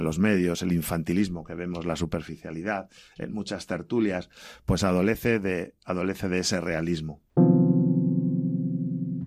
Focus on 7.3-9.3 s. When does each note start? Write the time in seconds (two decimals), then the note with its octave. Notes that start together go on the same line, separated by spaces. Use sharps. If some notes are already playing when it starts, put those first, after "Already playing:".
7.37 C3 D#3 F3 F#3 B3 C4